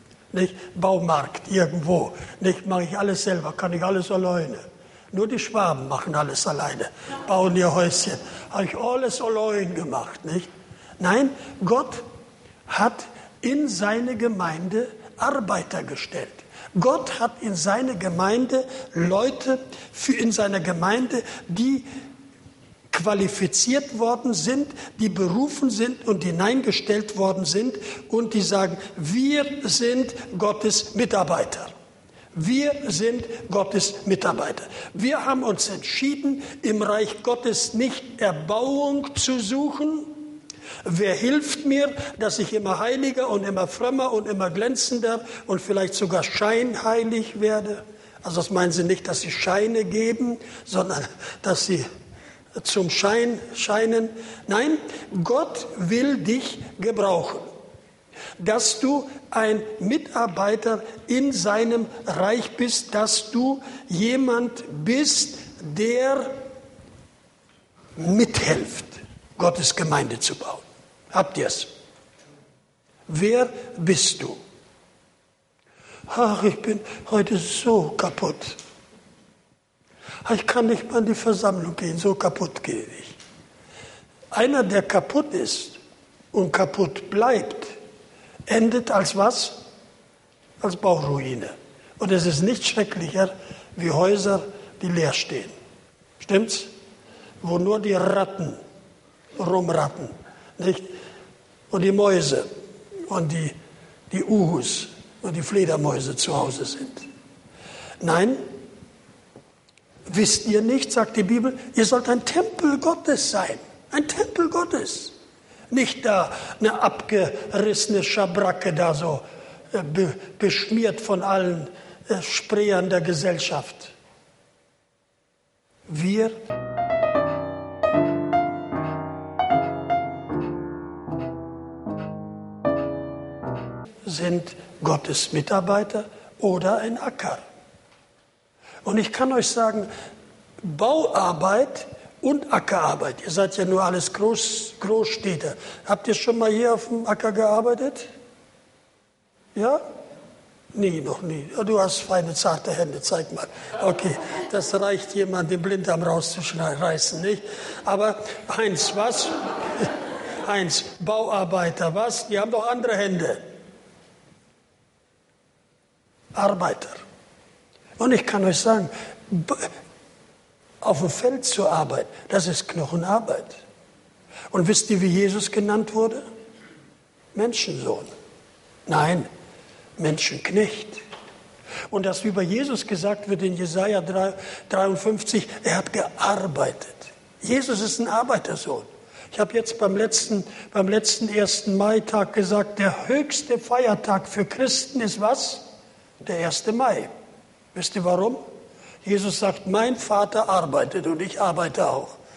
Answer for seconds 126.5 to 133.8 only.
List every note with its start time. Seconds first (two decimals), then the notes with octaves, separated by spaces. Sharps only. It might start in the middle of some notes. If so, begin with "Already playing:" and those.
Already playing: C2 B2 D#5
126.77 F5
126.90 E5
127.03 D#5
127.14 F#2 D#3 D5
127.83 D#5
127.93 G2 D3 F3 E5
128.33 F5
128.72 F#2 D#3
129.39 F#5
129.50 F#2 C#3 E3 F5
129.90 F5
130.29 D#2 D3 F3
131.07 E2 C3 E3
131.86 G#2 D#3
132.64 E2 C#3 E3 D5
133.43 C2 B2